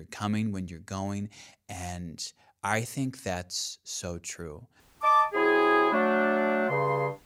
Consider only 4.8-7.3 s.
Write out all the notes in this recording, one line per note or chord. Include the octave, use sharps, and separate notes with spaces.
D#5 A5 D6
C3 F#3 E4 G#4
F#3 A3 D4
G2 C#3 C6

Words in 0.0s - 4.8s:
coming, when you're going. And I think that's so true.